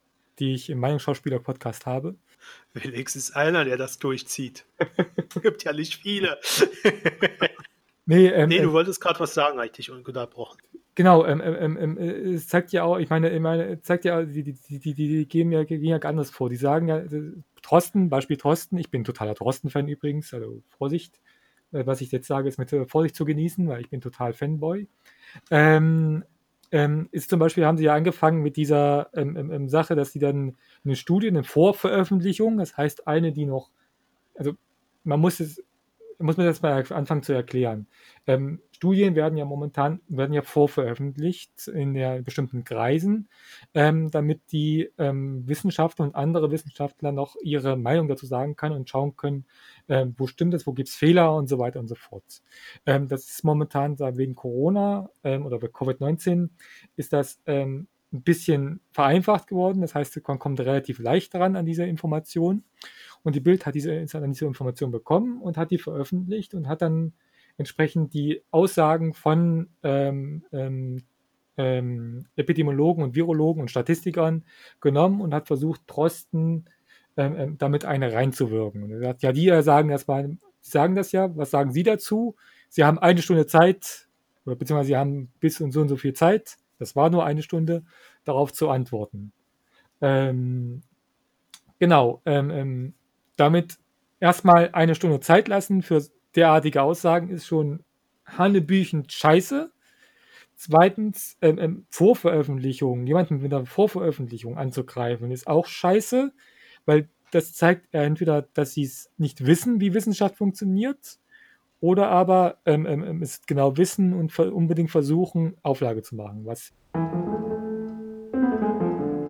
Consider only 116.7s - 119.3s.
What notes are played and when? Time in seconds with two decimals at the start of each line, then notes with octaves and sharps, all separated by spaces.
116.94 E3
117.13 F3
117.27 G#3
117.32 A3
117.50 A3
118.34 C4
118.42 B3
118.52 A3
118.62 G#3
118.80 F3
118.99 D3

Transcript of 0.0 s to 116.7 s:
die ich im Meinungsschauspieler-Podcast habe. Wenigstens einer, der das durchzieht. Es gibt ja nicht viele. Nee, ähm, nee du äh, wolltest gerade was sagen, eigentlich unterbrochen. Genau, ähm, ähm, ähm, äh, es zeigt ja auch, ich meine, ich meine, zeigt ja, die, die, die, die, gehen ja, gehen ja anders vor. Die sagen ja, Trosten, Beispiel Trosten, ich bin totaler Trosten-Fan übrigens, also Vorsicht, was ich jetzt sage, ist mit Vorsicht zu genießen, weil ich bin total Fanboy. Ähm, ähm, ist zum Beispiel, haben sie ja angefangen mit dieser ähm, ähm, ähm, Sache, dass sie dann eine Studie, eine Vorveröffentlichung, das heißt eine, die noch, also man muss es muss man das mal anfangen zu erklären. Ähm, Studien werden ja momentan werden ja vorveröffentlicht in der bestimmten Kreisen, ähm, damit die ähm, Wissenschaftler und andere Wissenschaftler noch ihre Meinung dazu sagen können und schauen können, ähm, wo stimmt es, wo gibt es Fehler und so weiter und so fort. Ähm, das ist momentan wegen Corona ähm, oder bei Covid-19 ist das ein bisschen vereinfacht geworden. Das heißt, man kommt relativ leicht daran an diese Information. Und die Bild hat diese, diese Information bekommen und hat die veröffentlicht und hat dann entsprechend die Aussagen von ähm, ähm, ähm, Epidemiologen und Virologen und Statistikern genommen und hat versucht, Trosten ähm, ähm, damit eine reinzuwirken. Und er sagt, ja, die sagen das, war, sagen das ja, was sagen Sie dazu? Sie haben eine Stunde Zeit, beziehungsweise Sie haben bis und so und so viel Zeit, das war nur eine Stunde, darauf zu antworten. Ähm, genau, ähm, ähm, damit erstmal eine Stunde Zeit lassen für derartige Aussagen ist schon Hannebüchen scheiße. Zweitens, ähm, ähm, Vorveröffentlichung, jemanden mit einer Vorveröffentlichung anzugreifen, ist auch scheiße, weil das zeigt entweder, dass sie es nicht wissen, wie Wissenschaft funktioniert, oder aber ähm, ähm, ähm es genau wissen und unbedingt versuchen, Auflage zu machen, was